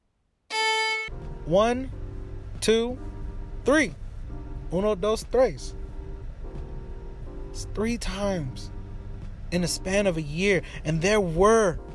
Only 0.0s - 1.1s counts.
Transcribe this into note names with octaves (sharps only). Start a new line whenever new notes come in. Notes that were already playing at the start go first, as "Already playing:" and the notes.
A4